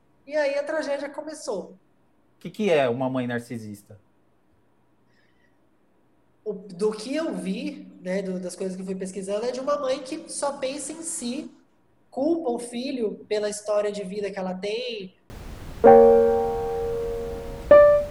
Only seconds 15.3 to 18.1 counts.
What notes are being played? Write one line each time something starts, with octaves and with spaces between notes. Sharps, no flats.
A#3 C#5 G5
D5